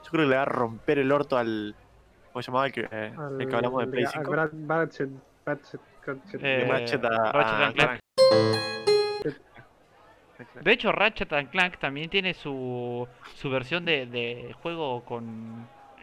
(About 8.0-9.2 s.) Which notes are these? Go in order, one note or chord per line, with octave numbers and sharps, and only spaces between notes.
C5
A2
G#5
G#4